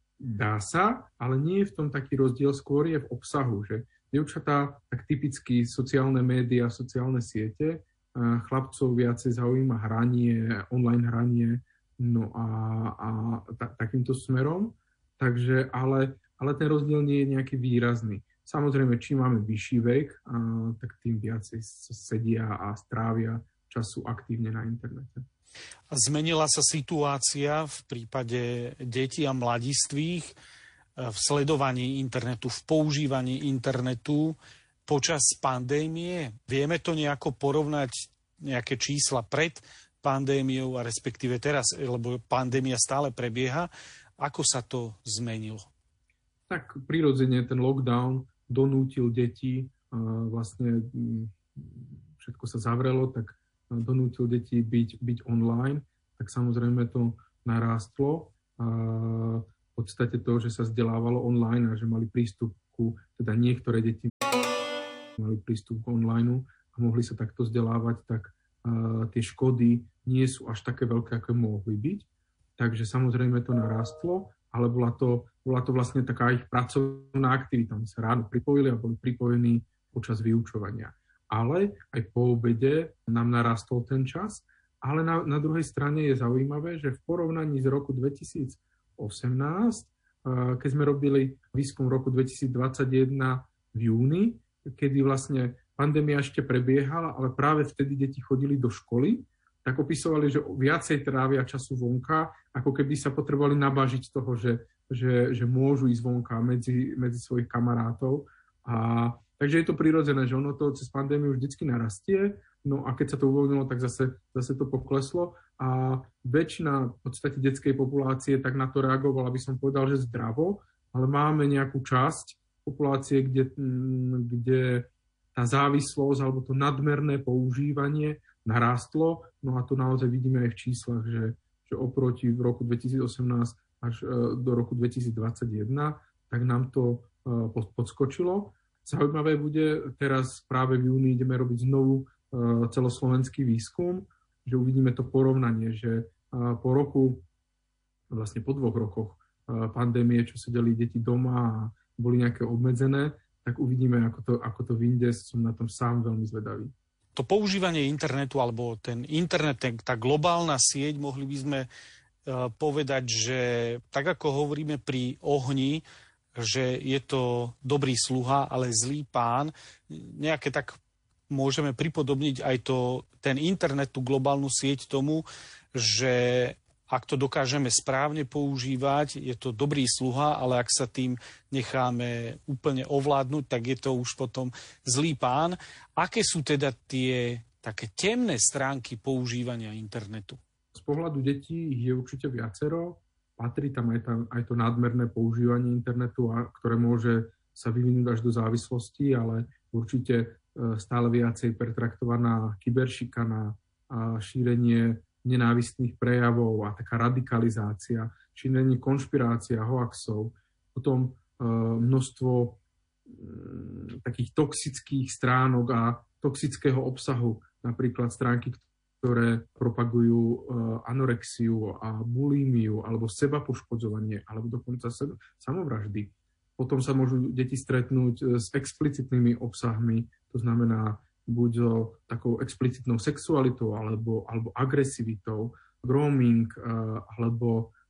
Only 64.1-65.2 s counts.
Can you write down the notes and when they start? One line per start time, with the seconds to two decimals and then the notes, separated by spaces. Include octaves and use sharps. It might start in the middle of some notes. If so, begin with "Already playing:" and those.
64.21 C#4
64.32 B3
64.43 D4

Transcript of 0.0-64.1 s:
Dá sa, ale nie je v tom taký rozdiel, skôr je v obsahu, že dievčatá tak typicky sociálne médiá, sociálne siete, chlapcov viacej zaujíma hranie, online hranie, no a, a ta, takýmto smerom. Takže, ale, ale ten rozdiel nie je nejaký výrazný. Samozrejme, čím máme vyšší vek, a, tak tým viacej sedia a strávia času aktívne na internete. Zmenila sa situácia v prípade detí a mladistvých e, v sledovaní internetu, v používaní internetu počas pandémie? Vieme to nejako porovnať, nejaké čísla pred pandémiou a respektíve teraz, lebo pandémia stále prebieha. Ako sa to zmenilo? Tak prirodzene ten lockdown donútil deti, vlastne všetko sa zavrelo, tak donútil deti byť, byť online, tak samozrejme to narástlo. V podstate to, že sa vzdelávalo online a že mali prístup ku, teda niektoré deti